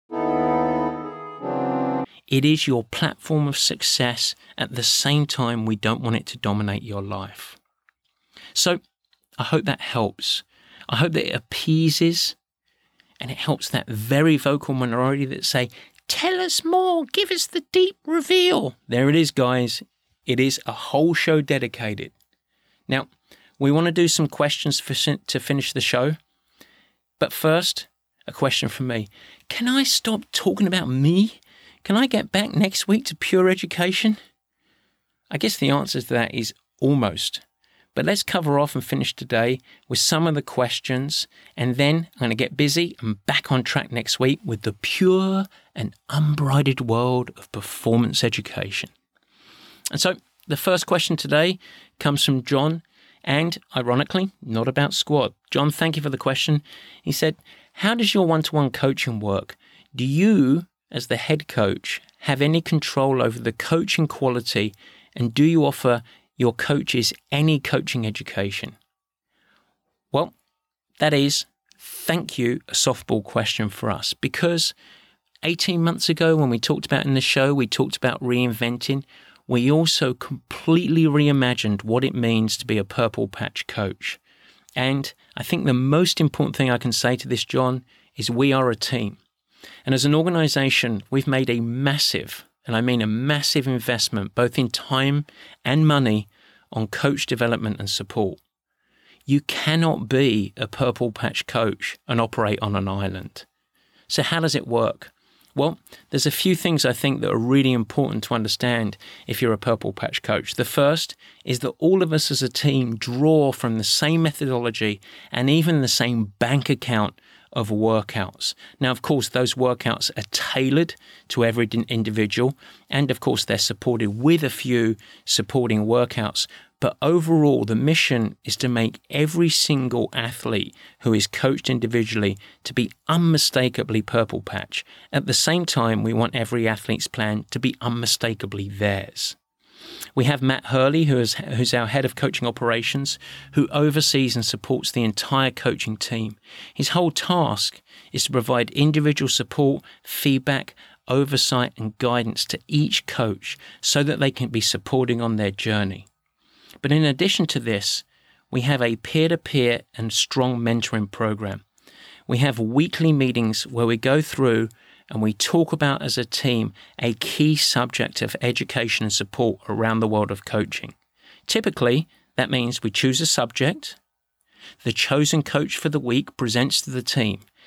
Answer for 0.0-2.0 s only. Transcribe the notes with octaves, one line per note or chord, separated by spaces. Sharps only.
D#2 B3 D#4 E4 A4
G#4
C#3 E3 F#3 C4 D4